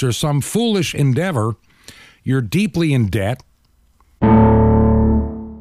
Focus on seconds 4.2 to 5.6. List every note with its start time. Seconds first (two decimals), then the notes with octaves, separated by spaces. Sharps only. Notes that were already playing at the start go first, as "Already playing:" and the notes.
4.22 D1 A2 A3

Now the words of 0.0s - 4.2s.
or some foolish endeavor. You're deeply in debt